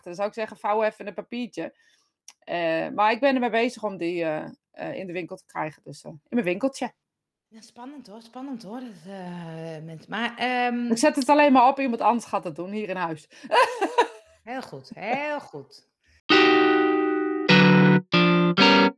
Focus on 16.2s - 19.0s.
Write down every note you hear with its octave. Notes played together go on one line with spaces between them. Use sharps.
D#4 F#4 G4
D3 F#3 F#4 B4
F3 D4
G3 B3 C#4 A#4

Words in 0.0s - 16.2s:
Dan zou ik zeggen: vouw even een papiertje. Eh, maar ik ben ermee bezig om die eh, eh, in de winkel te krijgen. Dus eh, in mijn winkeltje. Ja, spannend hoor, spannend hoor. Dat, eh. Maar ehm, Ik zet het alleen maar op, iemand anders gaat het doen hier in huis. heel goed, heel goed.